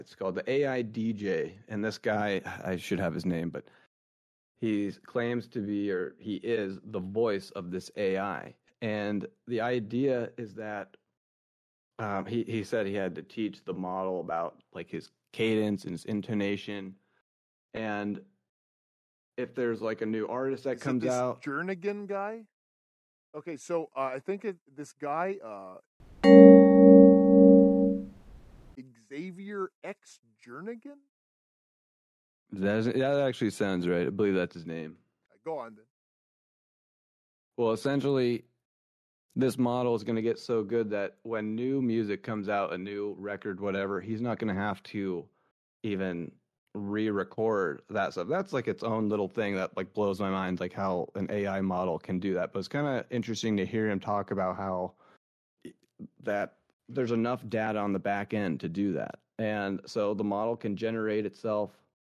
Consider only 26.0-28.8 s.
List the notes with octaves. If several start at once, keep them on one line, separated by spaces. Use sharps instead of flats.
G3 A3 C#4 A#4 C#5